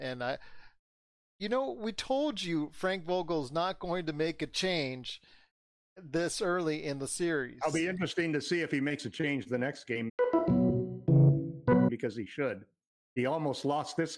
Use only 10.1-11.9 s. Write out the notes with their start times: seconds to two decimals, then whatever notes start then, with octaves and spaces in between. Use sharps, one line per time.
10.19 B4
10.33 E4
10.48 B2 F#3
11.08 C#3 E3
11.68 B2 B4
11.71 F#3